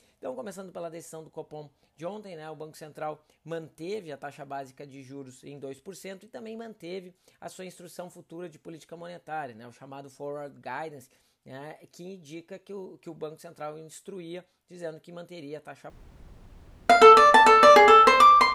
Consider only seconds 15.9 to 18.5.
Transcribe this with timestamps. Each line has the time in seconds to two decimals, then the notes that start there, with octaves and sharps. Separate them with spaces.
16.89 F5
17.01 A4
17.17 D5
17.34 A5
17.46 A4
17.63 D5
17.76 G#4
17.88 A4
18.07 C5
18.20 D6
18.41 C6